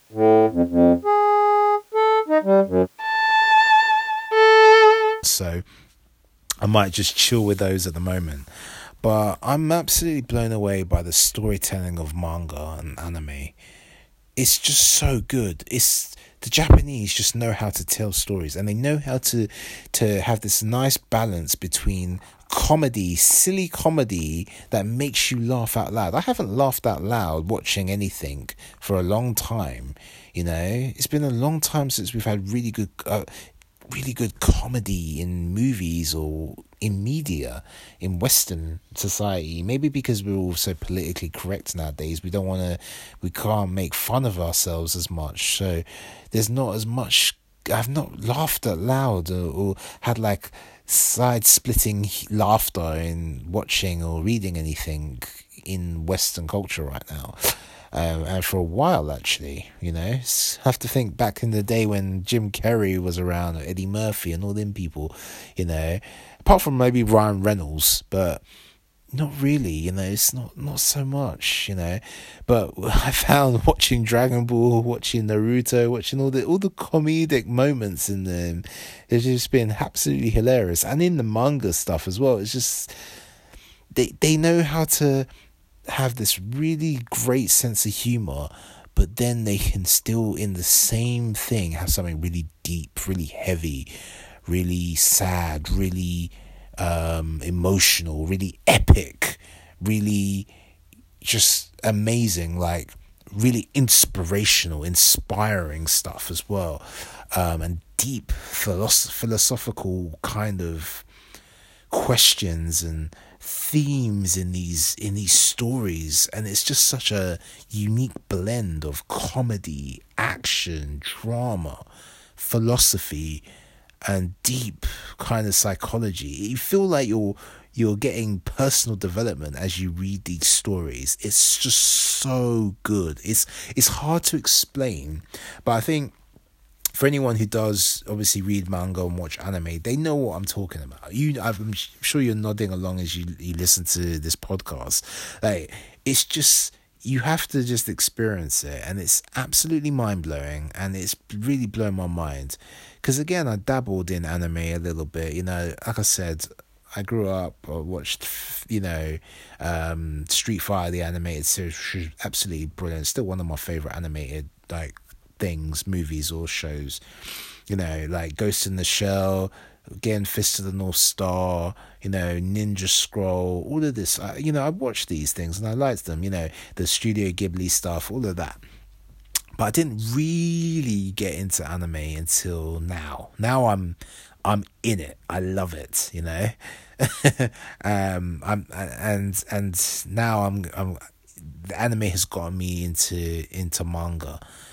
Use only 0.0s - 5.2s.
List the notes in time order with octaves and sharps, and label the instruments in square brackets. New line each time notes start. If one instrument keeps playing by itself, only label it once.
[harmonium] A2
F2
F2
G#4
A4
D#4
G3
F#2
[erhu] A5
A4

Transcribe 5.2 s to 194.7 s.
So I might just chill with those at the moment. But I'm absolutely blown away by the storytelling of manga and anime. It's just so good. It's the Japanese just know how to tell stories and they know how to to have this nice balance between comedy, silly comedy that makes you laugh out loud. I haven't laughed out loud watching anything for a long time. You know, it's been a long time since we've had really good uh, really good comedy in movies or in media in western society maybe because we're all so politically correct nowadays we don't want to we can't make fun of ourselves as much. So there's not as much i've not laughed out loud or, or had like side splitting laughter in watching or reading anything in western culture right now um, and for a while actually. You know, have to think back in the day when Jim Carrey was around, Eddie Murphy, and all them people. You know, apart from maybe Ryan Reynolds, but not really. You know, it's not not so much. You know, but I found watching Dragon Ball, watching Naruto, watching all the all the comedic moments in them, it's just been absolutely hilarious, and in the manga stuff as well. It's just they they know how to have this really great sense of humor, but then they can still, in the same thing, have something really deep, really heavy, really sad, really um, emotional, really epic, really just amazing, like really inspirational, inspiring stuff as well, um, and deep philosoph- philosophical kind of questions and themes in these in these stories and it's just such a unique blend of comedy action drama philosophy and deep kind of psychology. You feel like you're you're getting personal development as you read these stories. It's just so good. It's it's hard to explain but i think for anyone who does obviously read manga and watch anime, they know what I'm talking about. You, I'm sure you're nodding along as you you listen to this podcast. Like it's just you have to just experience it, and it's absolutely mind blowing, and it's really blown my mind. Because again, I dabbled in anime a little bit. You know, like I said, I grew up, I watched, you know, um, Street Fighter, the animated series, absolutely brilliant. Still one of my favorite animated like things, movies or shows. You know, like Ghost in the Shell, again, Fist of the North Star, you know, Ninja Scroll, all of this. I, you know, I watched these things and I liked them, you know, the Studio Ghibli stuff, all of that. But I didn't really get into anime until now. Now I'm I'm in it. I love it, you know. um I'm and and now I'm I'm the anime has gotten me into into manga